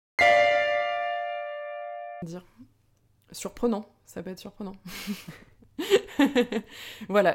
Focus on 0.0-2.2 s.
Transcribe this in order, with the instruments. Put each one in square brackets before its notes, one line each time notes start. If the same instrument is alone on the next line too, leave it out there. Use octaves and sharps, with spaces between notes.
[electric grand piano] D5 F5 B6 C7